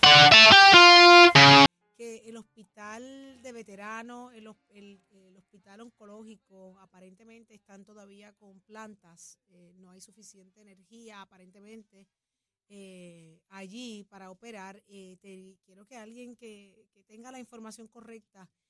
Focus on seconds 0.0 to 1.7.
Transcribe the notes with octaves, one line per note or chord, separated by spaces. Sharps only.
D4 F#5
E5 A5
G4
F4
C#3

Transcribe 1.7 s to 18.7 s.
que el hospital de veteranos, el- el hospital oncológico, aparentemente están todavía con plantas. eh, no hay suficiente energía, aparentemente eh, allí para operar. Eh, te- quiero que alguien que, que tenga la información correcta